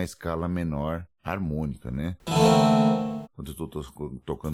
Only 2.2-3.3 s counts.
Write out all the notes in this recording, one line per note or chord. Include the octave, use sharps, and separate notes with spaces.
D3 E3 A3 A#3 C4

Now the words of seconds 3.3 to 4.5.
Quando eu tô, tocando.